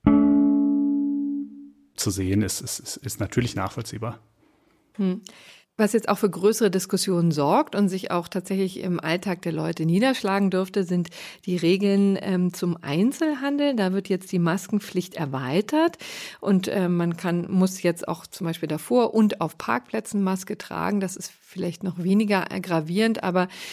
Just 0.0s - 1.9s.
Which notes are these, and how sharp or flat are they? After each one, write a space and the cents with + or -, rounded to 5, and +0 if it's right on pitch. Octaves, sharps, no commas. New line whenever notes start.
A3 -30 C#4 +45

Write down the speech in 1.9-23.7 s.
zu sehen, ist, ist, ist natürlich nachvollziehbar. Hm. Was jetzt auch für größere Diskussionen sorgt und sich auch tatsächlich im Alltag der Leute niederschlagen dürfte, sind die Regeln ähm, zum Einzelhandel. Da wird jetzt die Maskenpflicht erweitert und äh, man kann muss jetzt auch zum Beispiel davor und auf Parkplätzen Maske tragen. Das ist vielleicht noch weniger gravierend, aber